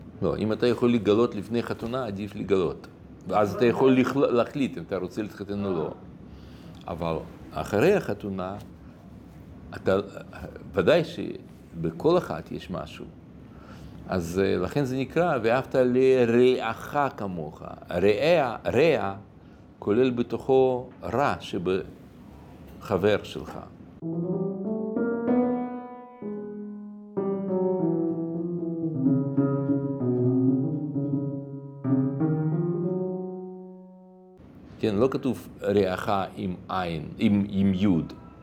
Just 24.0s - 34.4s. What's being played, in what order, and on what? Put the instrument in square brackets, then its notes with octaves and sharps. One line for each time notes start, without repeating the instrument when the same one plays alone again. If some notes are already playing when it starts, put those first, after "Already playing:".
[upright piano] E3
F3
F#3
G3
A3
A#3
B3
G#3
G3
F#3
E3
E3
F3
E3
D#3
C3
C#3
C#3
C#3
B2
B2
C3
C#3
D#3
D3
C#3
D3
C#3
C3
C#3
D#3
F3
G3
F#3